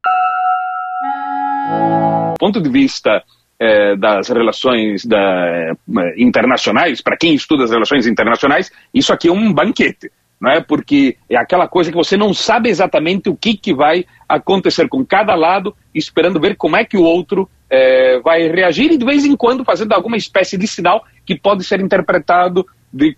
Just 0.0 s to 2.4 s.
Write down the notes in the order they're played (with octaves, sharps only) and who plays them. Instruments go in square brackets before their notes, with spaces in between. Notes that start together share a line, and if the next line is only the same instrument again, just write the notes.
[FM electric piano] F#5 E6 F6
[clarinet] C#4
[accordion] A2 E3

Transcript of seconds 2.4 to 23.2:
ponto de vista é, das relações da, é, internacionais, para quem estuda as relações internacionais, isso aqui é um banquete. Não é? Porque é aquela coisa que você não sabe exatamente o que, que vai acontecer com cada lado, esperando ver como é que o outro é, vai reagir e de vez em quando fazendo alguma espécie de sinal que pode ser interpretado de